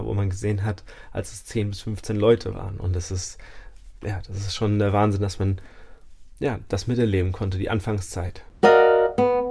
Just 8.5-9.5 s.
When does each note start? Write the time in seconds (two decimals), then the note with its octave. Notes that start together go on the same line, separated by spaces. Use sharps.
8.63 F#4 A#4 D5 D#5 F5
9.18 B3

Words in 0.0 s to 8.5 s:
wo man gesehen hat, als es 10 bis 15 Leute waren. Und das ist, ja, das ist schon der Wahnsinn, dass man ja, das miterleben konnte, die Anfangszeit.